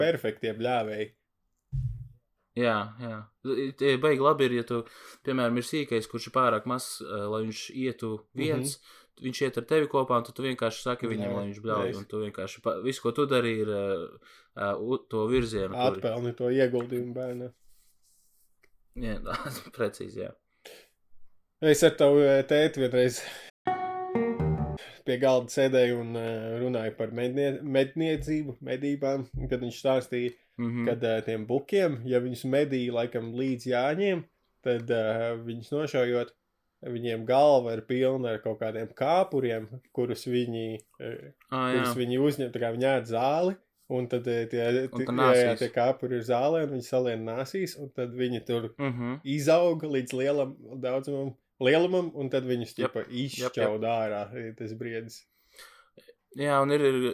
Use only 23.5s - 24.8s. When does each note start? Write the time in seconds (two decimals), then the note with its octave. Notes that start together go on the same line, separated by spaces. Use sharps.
23.67 F#4
24.15 A#3
24.40 D#2
24.58 D2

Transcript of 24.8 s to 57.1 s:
pie galda sēdēju un runāju par mednie, medniecību, medībām, kad viņš stāstīja, Mm -hmm. kad tiem bukiem, ja viņus medīja laikam līdz jāņiem, tad uh, viņus nošaujot, viņiem galva ir pilna ar kaut kādiem kāpuriem, kurus viņi, uh, ah, kurus viņi uzņem, tā kā viņi ēd zāli. Un tad eh, tie, tie, jā, jā, tie kāpuri ir zālē, un viņi salien nāsīs, un tad viņi tur Mm -hmm. izauga līdz lielam daudzumam, lielumam, un tad viņus Jep, ķipa izšķauda ārā tas briedis. Jā, un ir, ir,